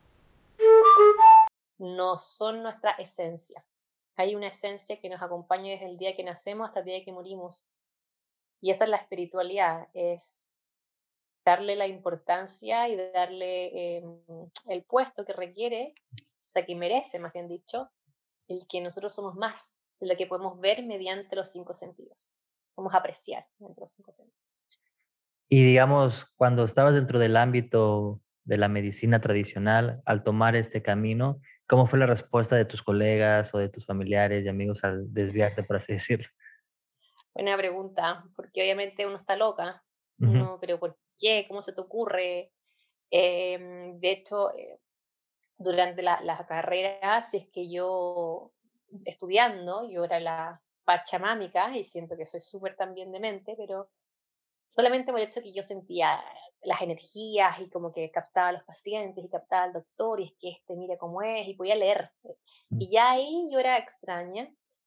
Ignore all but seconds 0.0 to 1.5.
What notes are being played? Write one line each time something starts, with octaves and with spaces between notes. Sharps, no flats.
A4
D6
G#4
A5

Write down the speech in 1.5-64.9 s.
no son nuestra esencia. Hay una esencia que nos acompaña desde el día que nacemos hasta el día que morimos. Y esa es la espiritualidad, es darle la importancia y darle em, el puesto que requiere, o sea, que merece, más bien dicho, el que nosotros somos más de lo que podemos ver mediante los cinco sentidos. Podemos apreciar mediante los cinco sentidos. Y digamos, cuando estabas dentro del ámbito de la medicina tradicional, al tomar este camino, ¿Cómo fue la respuesta de tus colegas o de tus familiares y amigos al desviarte, por así decirlo? Buena pregunta, porque obviamente uno está loca, pero ¿por qué? ¿Cómo se te ocurre? Em, de hecho, eh, durante la, la, carrera, si es que yo estudiando, yo era la pachamámica y siento que soy súper también de mente, pero solamente por el hecho que yo sentía las energías y como que captaba a los pacientes y captaba al doctor y es que este mira cómo es y podía leer. Mm. Y ya ahí yo era extraña.